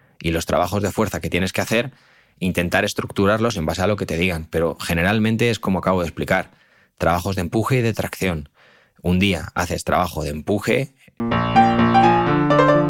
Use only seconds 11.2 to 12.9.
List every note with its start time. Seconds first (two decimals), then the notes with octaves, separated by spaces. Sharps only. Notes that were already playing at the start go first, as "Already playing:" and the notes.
Already playing: A#2
11.31 A#1
11.55 A#2 G5
11.78 A#1
11.94 G5
12.03 F3 G#5
12.26 D3
12.50 D3 D5
12.59 C5
12.68 D5
12.74 F3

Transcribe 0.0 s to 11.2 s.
y los trabajos de fuerza que tienes que hacer, intentar estructurarlos en base a lo que te digan. Pero generalmente es como acabo de explicar. Trabajos de empuje y de tracción. Un día haces trabajo de empuje